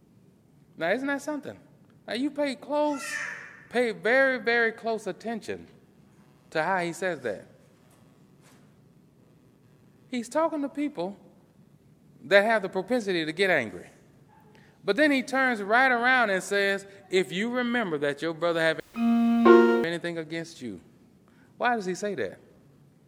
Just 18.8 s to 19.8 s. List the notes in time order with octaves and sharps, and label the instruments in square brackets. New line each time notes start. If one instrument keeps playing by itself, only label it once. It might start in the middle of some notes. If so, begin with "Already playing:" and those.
[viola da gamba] A#3 [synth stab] D#6
[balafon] F4 [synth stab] F#4 C5 F5 [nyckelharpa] A#4